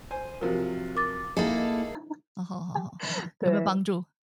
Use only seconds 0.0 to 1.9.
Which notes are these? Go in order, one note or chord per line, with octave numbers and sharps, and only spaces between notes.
C5 G#5
C3 F3 F#3 A#4
A#4 D6 A6
A#3 D#4 E4 G#4 A4 D#5